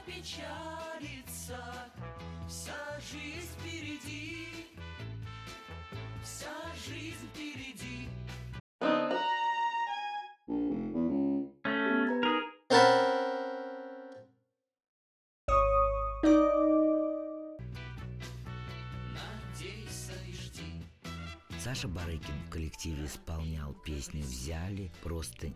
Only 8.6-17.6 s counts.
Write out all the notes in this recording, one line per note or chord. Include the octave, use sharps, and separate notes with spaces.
D3 B3 C4 D#4
F#4 A#5
G#5
A#1
F1
E2
C#2
A3 C#4
B3 G4
B4 A#5 G#6
D#4 G#4 A#4
C4 C#4 A#4 F#5 A5 B5
G#1 C#5 C#6 D#6
D#4 D5 D#5 D6